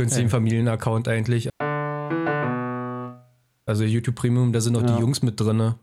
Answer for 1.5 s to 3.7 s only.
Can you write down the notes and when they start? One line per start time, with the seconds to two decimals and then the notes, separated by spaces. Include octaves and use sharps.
1.60 D3
2.10 E3
2.27 D3
2.42 B2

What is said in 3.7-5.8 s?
Also YouTube Premium, da sind auch ja. die Jungs mit drin.